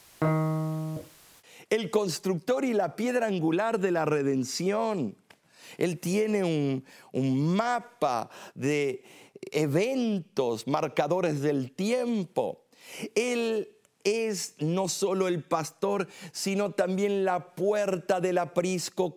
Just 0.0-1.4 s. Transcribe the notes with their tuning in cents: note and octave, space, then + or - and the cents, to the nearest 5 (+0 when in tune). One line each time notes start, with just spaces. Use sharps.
D#3 +15